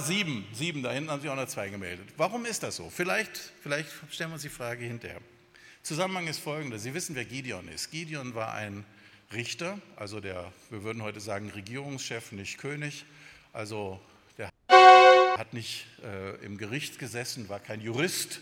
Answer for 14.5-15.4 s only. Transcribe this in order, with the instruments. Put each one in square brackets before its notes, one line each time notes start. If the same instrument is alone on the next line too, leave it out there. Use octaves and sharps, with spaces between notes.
[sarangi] F#4 [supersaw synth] C5 F#5